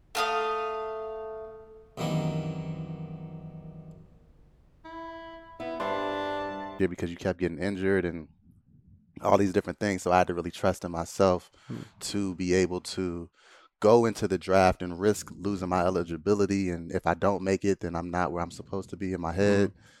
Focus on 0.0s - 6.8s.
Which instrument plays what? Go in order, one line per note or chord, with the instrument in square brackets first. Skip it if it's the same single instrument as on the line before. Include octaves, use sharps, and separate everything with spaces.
[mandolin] A3 F5 D#6
[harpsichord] C2 F#2 D#3 E3 A#3
[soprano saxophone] E4
[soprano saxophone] B3 [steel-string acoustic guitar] E4
[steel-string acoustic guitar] G2 [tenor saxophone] D4 [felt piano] C5 E5 C6 [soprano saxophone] A5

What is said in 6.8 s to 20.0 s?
year because you kept getting injured and all these different things. So I had to really trust in myself Hmm. to be able to go into the draft and risk losing my eligibility. And if I don't make it, then I'm not where I'm supposed to be in my head.